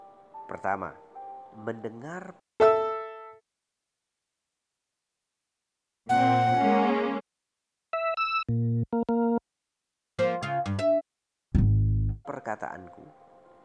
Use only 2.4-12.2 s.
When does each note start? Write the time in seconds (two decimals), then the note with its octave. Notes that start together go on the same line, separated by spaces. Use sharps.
2.60 A4 E5 E6
6.09 A#2 C4 F#5
6.55 G#3 A#3 C#4
7.93 E5
8.17 E6
8.49 A#2
8.93 A#3
9.09 A#3
10.19 F3 A#3 C5
10.43 C#3 F4
10.66 G2
10.79 E5
11.55 D#1 G#1